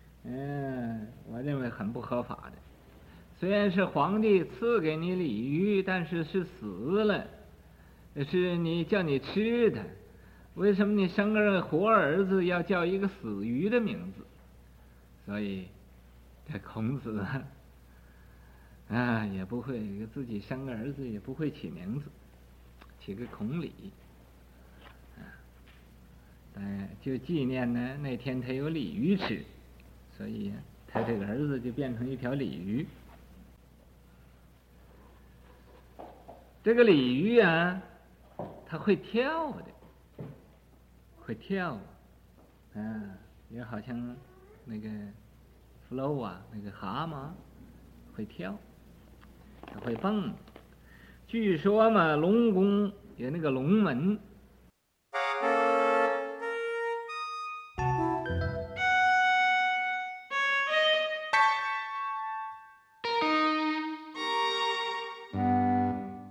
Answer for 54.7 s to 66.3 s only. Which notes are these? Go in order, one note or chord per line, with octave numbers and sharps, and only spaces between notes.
G#4 C#5 F5 F#5 A#5 D6
A#3 C#4 A4
A#4
D#6
C3 F#4 F#5 A5
E4
F2 B4 G6
G2 E5
F#5
C#5
D#5
A5 C#6 G6 A6 B6 C#7
A#4
D#4
G4 A#4 A#5 C#6
G2 B3